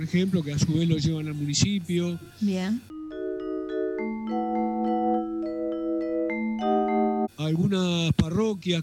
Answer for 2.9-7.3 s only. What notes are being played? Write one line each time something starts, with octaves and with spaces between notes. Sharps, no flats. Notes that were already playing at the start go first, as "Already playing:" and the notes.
Already playing: D#4
F#4 A4 D#5
D#4
F#4 A4 D#5
A3
E4 B4 F#5
A3
E4 B4 F#5
E4
B4 D#5
E4
B4 D#5
A3
D#4 G4 D#5 F#5
A3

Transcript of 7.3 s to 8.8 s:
a algunas parroquias